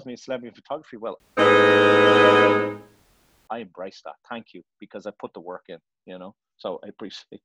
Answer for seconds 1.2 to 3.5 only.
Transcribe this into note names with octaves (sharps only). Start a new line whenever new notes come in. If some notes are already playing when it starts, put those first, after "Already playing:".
A2 G#3 B3 C4 D#4 D#5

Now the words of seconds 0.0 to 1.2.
me a celebrity photography, well,